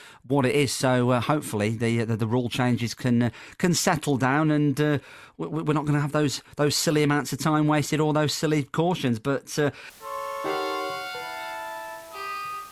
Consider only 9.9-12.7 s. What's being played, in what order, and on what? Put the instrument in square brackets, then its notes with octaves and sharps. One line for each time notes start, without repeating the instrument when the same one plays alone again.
[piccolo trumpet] A4 [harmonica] C#5 C6 F6
[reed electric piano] D#4 G4 A#4 [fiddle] F5 F#5
[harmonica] E4 [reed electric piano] B4 [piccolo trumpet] A5
[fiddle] G4 [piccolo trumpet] D#6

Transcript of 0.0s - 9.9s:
what it is. So uh, hopefully the, the, the rule changes can uh, can settle down, and uh, we're not going to have those those silly amounts of time wasted or those silly cautions. But uh,